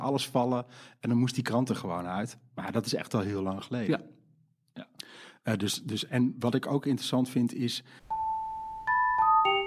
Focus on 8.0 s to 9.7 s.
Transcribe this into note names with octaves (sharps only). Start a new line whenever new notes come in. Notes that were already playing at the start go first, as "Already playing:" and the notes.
A5
A5 B5 A6
A5 D#6
G4 G5 C#7 F7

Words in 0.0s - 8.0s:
ze alles vallen. En dan moest die krant er gewoon uit. Maar dat is echt al heel lang geleden. Ja. Ja. Eh, dus, dus, en wat ik ook interessant vind is,